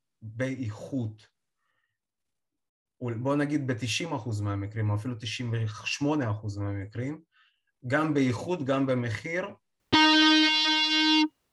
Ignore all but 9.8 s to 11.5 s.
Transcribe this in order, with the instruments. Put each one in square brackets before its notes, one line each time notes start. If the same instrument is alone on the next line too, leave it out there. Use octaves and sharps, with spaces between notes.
[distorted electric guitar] D#4 A#5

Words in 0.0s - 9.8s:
באיכות, בוא נגיד ב-90% מהמקרים, או אפילו 98% מהמקרים, גם באיכות, גם במחיר,